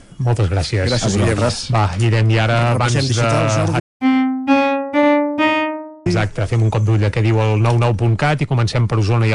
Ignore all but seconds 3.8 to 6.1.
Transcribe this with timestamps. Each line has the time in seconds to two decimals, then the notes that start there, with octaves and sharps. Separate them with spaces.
4.02 C4
4.47 C#4
4.94 D4
5.39 D#4